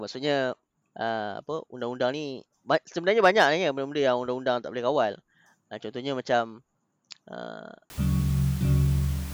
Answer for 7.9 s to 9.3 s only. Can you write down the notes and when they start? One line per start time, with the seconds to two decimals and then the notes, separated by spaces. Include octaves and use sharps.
7.98 D2 C#3 F#3
8.61 D2 C#3 F#3